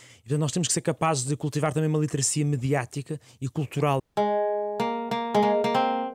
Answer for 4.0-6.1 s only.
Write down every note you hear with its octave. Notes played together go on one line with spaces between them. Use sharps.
G#3
A#3
A#3
G#3
A#3
A#3
C4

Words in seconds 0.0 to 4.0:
E, portanto, nós temos que ser capazes de cultivar também uma literacia mediática e cultural